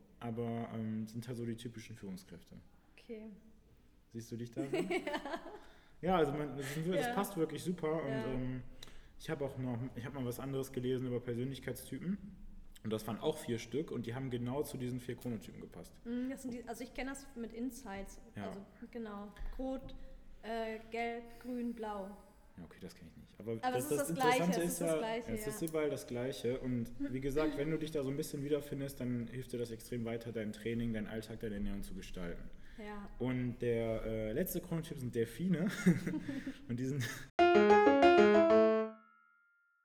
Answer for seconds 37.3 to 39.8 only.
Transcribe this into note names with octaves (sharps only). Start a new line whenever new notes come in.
F4
G#3
G#4
C#4
F4
G#3
E4
A3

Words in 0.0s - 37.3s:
aber ähm, sind halt so die typischen Führungskräfte. Okay. Siehst du dich da? ja. ja, also man, das, das ja. passt wirklich super und ja. ähm, ich habe auch noch, ich habe mal was anderes gelesen über Persönlichkeitstypen. Und das waren auch vier Stück und die haben genau zu diesen vier Chronotypen gepasst. Mm, die, also ich kenne das mit Insights. Ja. Also genau. Rot, äh, Gelb, Grün, Blau. Ja, okay, das kenne ich nicht. Aber, Aber das, das, das, das Interessante ist, ja, Gleiche, es ist überall das Gleiche. Und wie gesagt, wenn du dich da so ein bisschen wiederfindest, dann hilft dir das extrem weiter, dein Training, deinen Alltag, deine Ernährung zu gestalten. Ja. Und der äh, letzte Chronotyp sind Delfine. und die sind